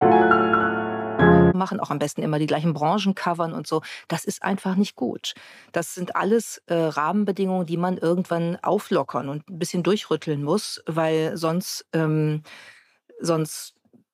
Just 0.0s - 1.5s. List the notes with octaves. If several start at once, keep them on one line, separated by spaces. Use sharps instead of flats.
A2 F#3 A3 F4 F#5
G#5
F#6
F6
F6
F#6
F2 C#3 F3 G#3 G#6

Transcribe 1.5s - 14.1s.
machen, auch am besten immer die gleichen Branchen covern und so, das ist einfach nicht gut. Das sind alles äh, Rahmenbedingungen, die man irgendwann auflockern und ein bisschen durchrütteln muss, weil sonst, ähm, sonst